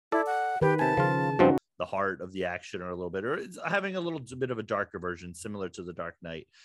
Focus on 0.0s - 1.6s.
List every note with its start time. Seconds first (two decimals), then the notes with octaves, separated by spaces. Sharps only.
0.12 E4 A4 D5
0.26 F#5
0.61 D#3 G4 B4
0.79 C3 G#5 A5
0.97 C#3 F3 F4
1.39 G2 F3 C4 C#4 D#4 F#4